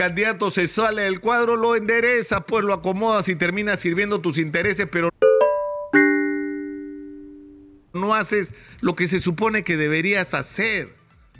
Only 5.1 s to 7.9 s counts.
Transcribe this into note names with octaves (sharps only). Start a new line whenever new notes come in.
A4 C5
D5 B5
D4 G4 F#6 A#6 C7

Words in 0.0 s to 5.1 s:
candidato se sale del cuadro lo endereza, pues lo acomodas y terminas sirviendo tus intereses, pero